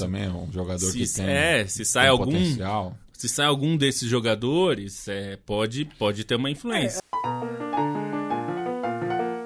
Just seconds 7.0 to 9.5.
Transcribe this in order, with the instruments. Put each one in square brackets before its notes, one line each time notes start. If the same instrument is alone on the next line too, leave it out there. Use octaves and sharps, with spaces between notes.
[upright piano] B5
B2 A#5
A#3
D4
G#5
D3 A#5
G#3
D4
A#2 G#5
F3
F#5
B3
A#2 F5
F3
F#5
A#3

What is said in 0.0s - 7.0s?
também é um jogador se, que tem, é, se sai algum potencial. Se sai algum desses jogadores, é, pode, pode ter uma influência.